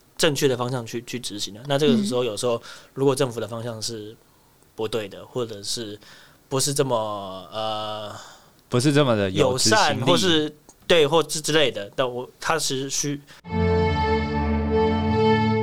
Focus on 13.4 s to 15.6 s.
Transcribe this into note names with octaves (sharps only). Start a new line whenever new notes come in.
F2 D3 A3 A4
D#2 D3 A3
D#2 D3 A3
F2 D3 A3 A4
A2 A3 A4